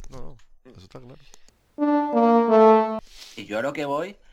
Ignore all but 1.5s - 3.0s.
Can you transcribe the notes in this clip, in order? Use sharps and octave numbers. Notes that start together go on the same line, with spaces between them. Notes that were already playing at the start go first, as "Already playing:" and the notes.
D4
A#3
A3